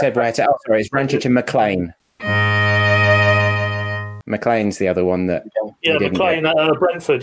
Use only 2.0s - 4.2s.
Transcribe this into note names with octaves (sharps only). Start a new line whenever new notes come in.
G#2 D#5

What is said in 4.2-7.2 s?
McLean's the other one that? Yeah, You didn't McLean at uh, Brentford.